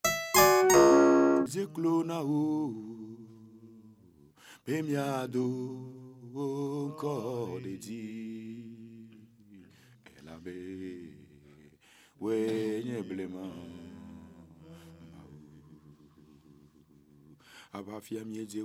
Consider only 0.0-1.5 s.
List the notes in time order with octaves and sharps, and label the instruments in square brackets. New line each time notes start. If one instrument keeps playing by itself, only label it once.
[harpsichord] E5
[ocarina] F#4 [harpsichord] D5 G#5 C6
[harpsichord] C#2 A#5
[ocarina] C#4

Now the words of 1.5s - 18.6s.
je klo na ou, Pe miando unkode di, E la be we nye bleman ma ou. Blema mawu aʋafia miedze